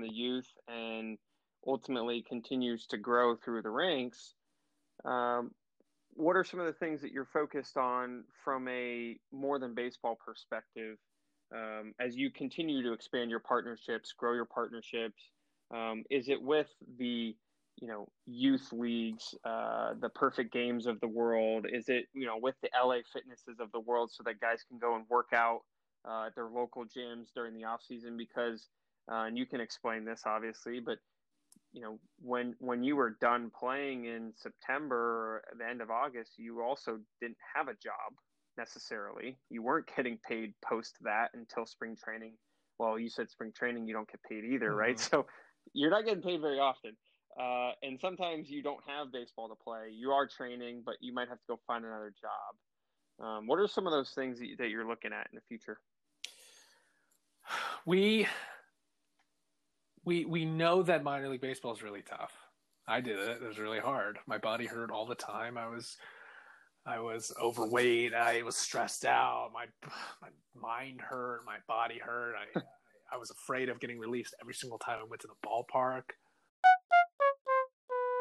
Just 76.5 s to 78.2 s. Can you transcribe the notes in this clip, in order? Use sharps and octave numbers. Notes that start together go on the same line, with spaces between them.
F#5
F5
C#5
C5
B4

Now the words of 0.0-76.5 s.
the youth and ultimately continues to grow through the ranks. Um, what are some of the things that you're focused on from a more than baseball perspective um, as you continue to expand your partnerships, grow your partnerships? Um, is it with the you know youth leagues, uh, the perfect games of the world? Is it you know with the LA fitnesses of the world so that guys can go and work out uh, at their local gyms during the off season? Because uh, and you can explain this obviously, but you know when when you were done playing in September the end of August, you also didn't have a job necessarily. You weren't getting paid post that until spring training. Well, you said spring training, you don't get paid either, mm-hmm. right? So you're not getting paid very often. Uh, and sometimes you don't have baseball to play. You are training, but you might have to go find another job. Um, what are some of those things that, you, that you're looking at in the future? We we we know that minor league baseball is really tough. I did it. It was really hard. My body hurt all the time. I was I was overweight. I was stressed out. My my mind hurt. My body hurt. I I was afraid of getting released every single time I went to the ballpark.